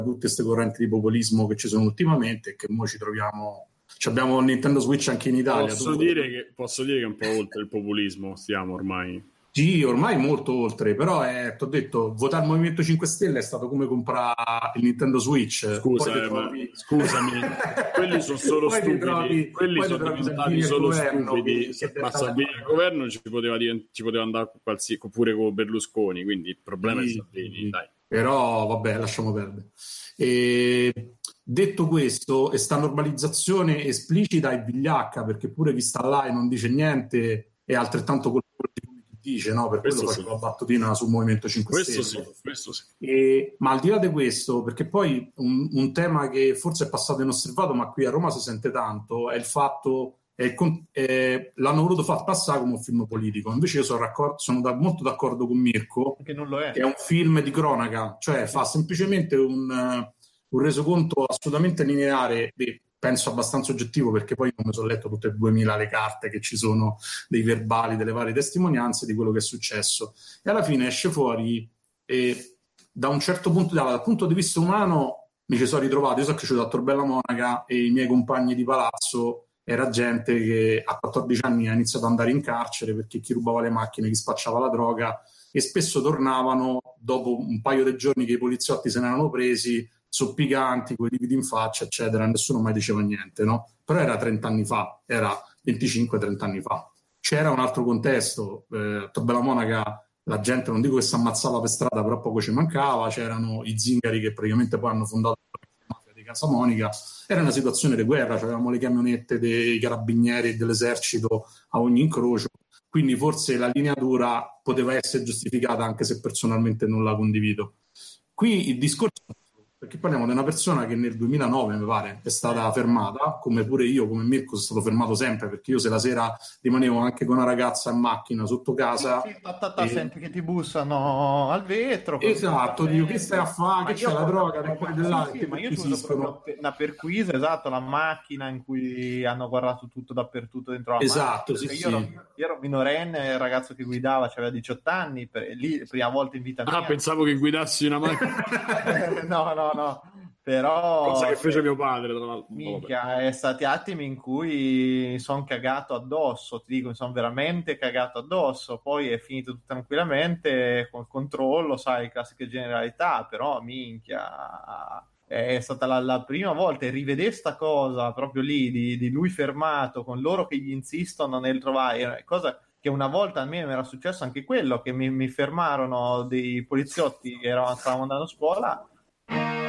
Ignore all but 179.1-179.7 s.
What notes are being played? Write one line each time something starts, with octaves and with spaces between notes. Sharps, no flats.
D#3 A#3 D#4